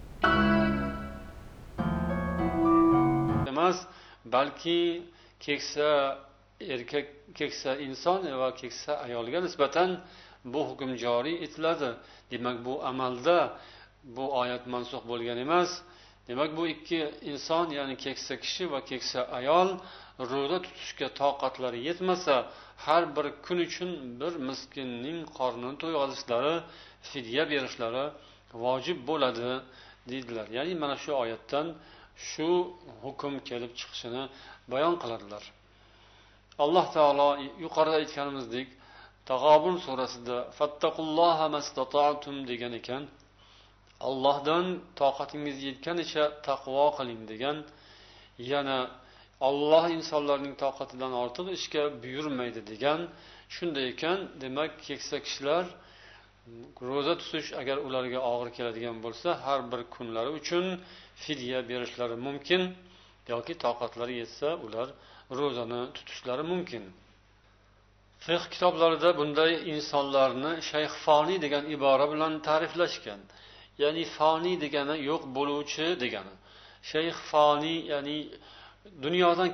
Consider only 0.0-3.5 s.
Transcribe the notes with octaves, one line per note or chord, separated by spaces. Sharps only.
C#2 E4 C#6 E6 F#6
D#2 F3 A3 G6
C#5
B1 E4 F#5
B5 D6
C#3 A#3 F#5 C6
D#2 G#2 C#3 A3 C4